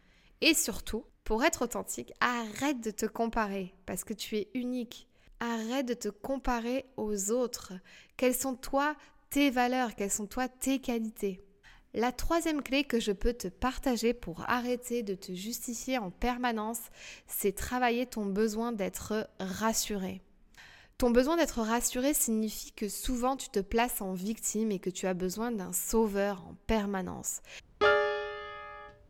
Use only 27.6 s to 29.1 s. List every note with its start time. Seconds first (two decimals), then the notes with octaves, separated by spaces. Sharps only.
27.81 G#4 D5 F6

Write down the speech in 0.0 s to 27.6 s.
Et surtout, pour être authentique, arrête de te comparer parce que tu es unique. Arrête de te comparer aux autres. Quelles sont toi tes valeurs? Quelles sont toi tes qualités? La troisième clé que je peux te partager pour arrêter de te justifier en permanence, c'est travailler ton besoin d'être rassuré. Ton besoin d'être rassuré signifie que souvent tu te places en victime et que tu as besoin d'un sauveur en permanence.